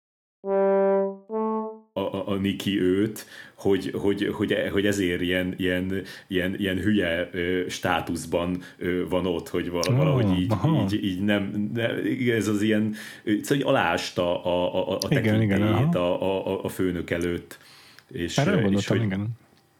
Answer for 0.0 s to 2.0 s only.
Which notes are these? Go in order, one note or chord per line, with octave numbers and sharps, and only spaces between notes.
G3
A3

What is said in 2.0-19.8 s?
a, a Niki őt, hogy, hogy, hogy, hogy ezért ilyen, ilyen, ilyen, ilyen hülye státuszban van ott, hogy valahogy oh, így, így, így nem, nem, ez az ilyen, szóval alásta a, a, a tekintélyét a, a, a főnök előtt. És, Erre és hogy, igen